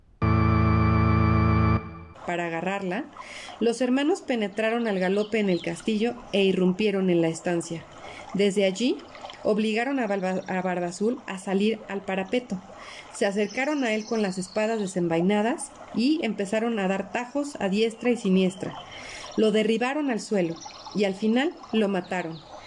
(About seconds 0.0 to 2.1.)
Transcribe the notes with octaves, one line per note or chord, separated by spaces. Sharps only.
E2 A2 D6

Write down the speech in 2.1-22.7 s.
para agarrarla, los hermanos penetraron al galope en el castillo e irrumpieron en la estancia. Desde allí, obligaron a, Barbazul a salir al parapeto. Se acercaron a él con las espadas desenvainadas y empezaron a dar tajos a diestra y siniestra. Lo derribaron al suelo y al final lo mataron,